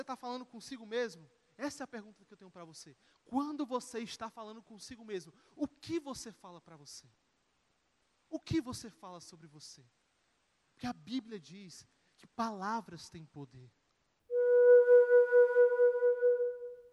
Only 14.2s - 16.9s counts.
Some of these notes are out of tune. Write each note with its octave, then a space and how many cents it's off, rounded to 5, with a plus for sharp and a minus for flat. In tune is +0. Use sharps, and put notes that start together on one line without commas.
B4 -20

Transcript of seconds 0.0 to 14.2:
está falando consigo mesmo, essa é a pergunta que eu tenho para você. Quando você está falando consigo mesmo, o que você fala para você? O que você fala sobre você? Porque a Bíblia diz que palavras têm poder.